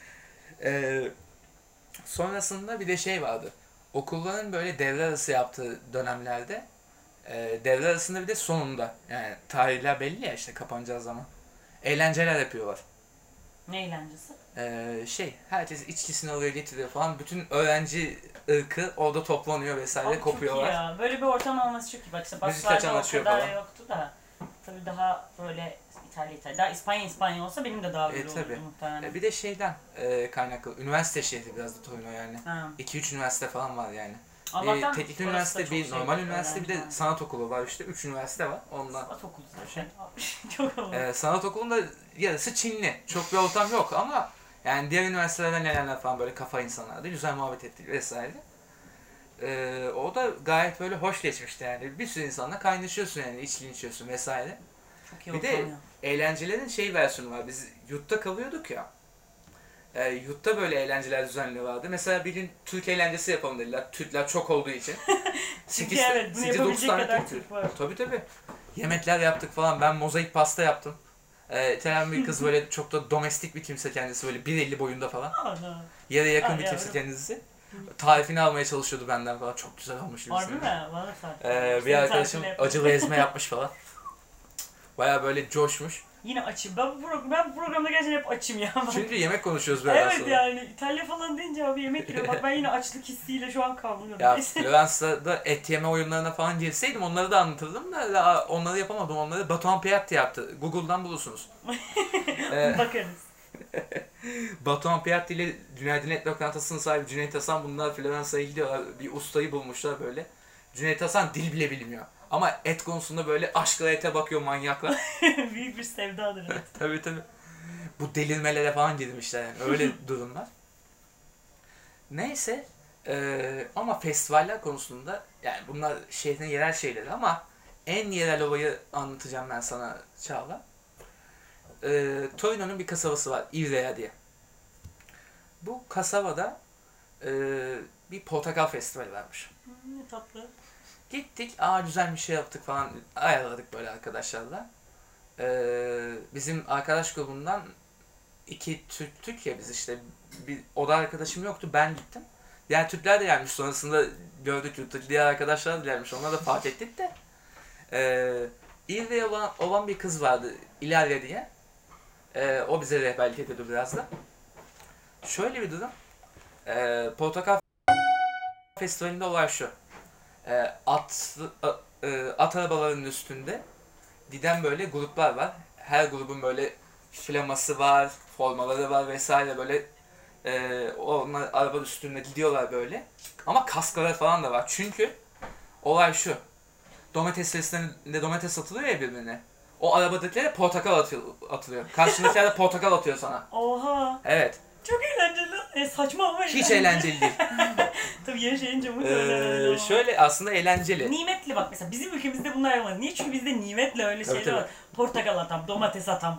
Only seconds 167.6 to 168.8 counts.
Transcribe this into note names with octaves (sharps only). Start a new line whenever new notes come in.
F#5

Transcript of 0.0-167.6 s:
Ee, sonrasında bir de şey vardı. Okulların böyle devre arası yaptığı dönemlerde e, devre arasında bir de sonunda yani tarihler belli ya işte kapanacağı zaman eğlenceler yapıyorlar. Ne eğlencesi? Ee, şey herkes içkisini oraya getiriyor falan bütün öğrenci ırkı orada toplanıyor vesaire Abi çok iyi kopuyorlar. ya. Böyle bir ortam olması çok iyi. Bak işte Müzik başlarda o açıyor kadar falan. yoktu da. Tabii daha böyle İtalya İtalya. Daha İspanya İspanya olsa benim de daha E, böyle tabii. olurdu muhtemelen. Ee, bir de şeyden e, kaynaklı üniversite şehri biraz da Torino yani. Ha. 2-3 üniversite falan var yani. Allah'tan bir teknik üniversite, bir şey normal üniversite, bir de var. sanat okulu var işte. Üç üniversite var. Ondan. Sanat okulu zaten. çok havalı. Ee, sanat okulunda yarısı Çinli. Çok bir ortam yok ama yani diğer üniversitelerden gelenler falan böyle kafa insanlardı. Güzel muhabbet ettik vesaire. Ee, o da gayet böyle hoş geçmişti yani. Bir sürü insanla kaynaşıyorsun yani. içki içiyorsun vesaire. çok iyi bir de- ya. Eğlencelerin şey versiyonu var. Biz yurtta kalıyorduk ya. E, yurtta böyle eğlenceler düzenliyorlardı. Mesela bir gün Türk eğlencesi yapalım dediler. Türkler çok olduğu için. Çünkü Sekiz- evet bunu sekiz, dokuz yapabilecek tane kadar Türk- Türk var. Tabii tabii. Yemekler yaptık falan. Ben mozaik pasta yaptım. Ee, İtalyan bir kız böyle çok da domestik bir kimse kendisi böyle 1.50 boyunda falan. Yere yakın Aa, bir yavrum. kimse kendisi. Tarifini almaya çalışıyordu benden falan. Çok güzel olmuş. Harbi mi? Bana. Ee, bir arkadaşım acılı ezme yapmış falan. Baya böyle coşmuş. Yine açım. Ben bu, ben bu programda gerçekten hep açım ya. Çünkü yemek konuşuyoruz böyle evet aslında. yani İtalya falan deyince abi yemek geliyor. Bak ben yine açlık hissiyle şu an kavruyorum. Ya. Floransa'da et yeme oyunlarına falan girseydim onları da anlatırdım da daha onları yapamadım. Onları Batuhan Piatti yaptı. Google'dan bulursunuz. ee, Bakarız. Batuhan Piatti ile Günaydın Et Lokantası'nın sahibi Cüneyt Hasan bunlar Floransa'ya gidiyorlar. Bir ustayı bulmuşlar böyle. Cüneyt Hasan dil bile bilmiyor. Ama et konusunda böyle aşkla ete bakıyor manyaklar. Büyük bir sevdadır. evet. tabii tabii. Bu delirmelere falan girmişler yani. Öyle durumlar. Neyse. eee, ama festivaller konusunda yani bunlar şehrin yerel şeyleri ama en yerel olayı anlatacağım ben sana Çağla. Eee Torino'nun bir kasabası var. Ivrea diye. Bu kasabada eee, bir portakal festivali varmış. Hmm, ne tatlı. Gittik, aa güzel bir şey yaptık falan ayarladık böyle arkadaşlarla. Ee, bizim arkadaş grubundan iki Türktük ya biz işte bir oda arkadaşım yoktu ben gittim. Diğer Türkler de gelmiş sonrasında gördük yurttaki diğer arkadaşlar da gelmiş onları da fark ettik de. Ee, İrve olan, olan bir kız vardı İlalya diye. Ee, o bize rehberlik ediyordu biraz da. Şöyle bir durum. Ee, Portakal